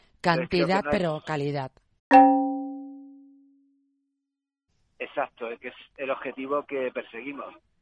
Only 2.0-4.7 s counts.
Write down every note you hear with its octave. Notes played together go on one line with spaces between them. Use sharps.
C#4 C5 G5